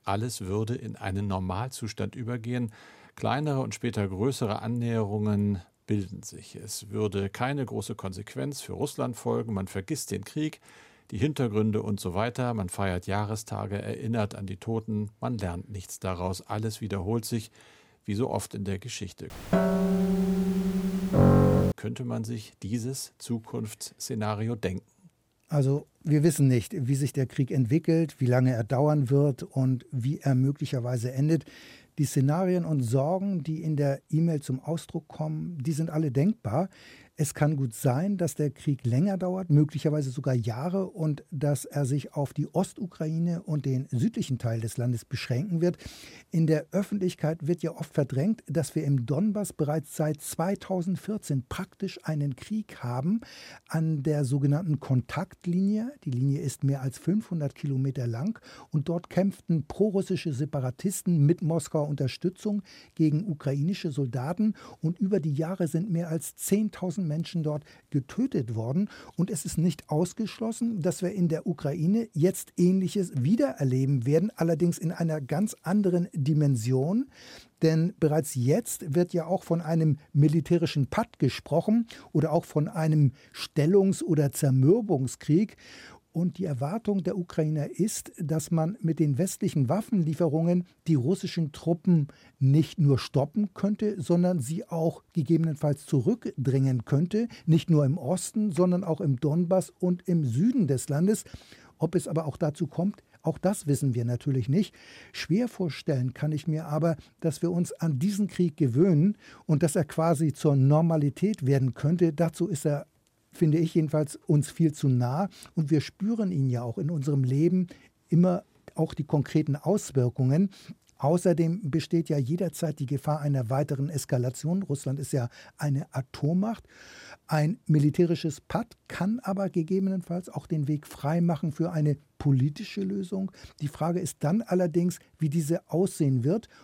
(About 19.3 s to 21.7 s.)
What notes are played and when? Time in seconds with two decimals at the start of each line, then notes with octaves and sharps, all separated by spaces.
19.53 F#3 G3 E5
21.14 F#1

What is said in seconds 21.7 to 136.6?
Könnte man sich dieses Zukunftsszenario denken? Also wir wissen nicht, wie sich der Krieg entwickelt, wie lange er dauern wird und wie er möglicherweise endet. Die Szenarien und Sorgen, die in der E-Mail zum Ausdruck kommen, die sind alle denkbar. Es kann gut sein, dass der Krieg länger dauert, möglicherweise sogar Jahre, und dass er sich auf die Ostukraine und den südlichen Teil des Landes beschränken wird. In der Öffentlichkeit wird ja oft verdrängt, dass wir im Donbass bereits seit 2014 praktisch einen Krieg haben an der sogenannten Kontaktlinie. Die Linie ist mehr als 500 Kilometer lang und dort kämpften prorussische Separatisten mit Moskauer Unterstützung gegen ukrainische Soldaten und über die Jahre sind mehr als 10.000 Menschen dort getötet worden. Und es ist nicht ausgeschlossen, dass wir in der Ukraine jetzt Ähnliches wiedererleben werden, allerdings in einer ganz anderen Dimension. Denn bereits jetzt wird ja auch von einem militärischen Patt gesprochen oder auch von einem Stellungs- oder Zermürbungskrieg. Und die Erwartung der Ukrainer ist, dass man mit den westlichen Waffenlieferungen die russischen Truppen nicht nur stoppen könnte, sondern sie auch gegebenenfalls zurückdrängen könnte, nicht nur im Osten, sondern auch im Donbass und im Süden des Landes. Ob es aber auch dazu kommt, auch das wissen wir natürlich nicht. Schwer vorstellen kann ich mir aber, dass wir uns an diesen Krieg gewöhnen und dass er quasi zur Normalität werden könnte. Dazu ist er finde ich jedenfalls, uns viel zu nah. Und wir spüren ihn ja auch in unserem Leben immer auch die konkreten Auswirkungen. Außerdem besteht ja jederzeit die Gefahr einer weiteren Eskalation. Russland ist ja eine Atommacht. Ein militärisches Patt kann aber gegebenenfalls auch den Weg freimachen für eine politische Lösung. Die Frage ist dann allerdings, wie diese aussehen wird